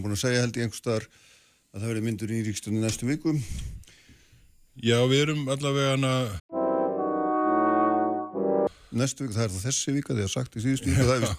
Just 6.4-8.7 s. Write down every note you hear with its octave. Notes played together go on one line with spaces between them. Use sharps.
F#2 E3 G3 C4 E4
D#4 F#4
A2 F#3
F#2 E3 G3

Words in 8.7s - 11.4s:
næstu viku, það er það þessi vika að sagt í síðustu viku, það er við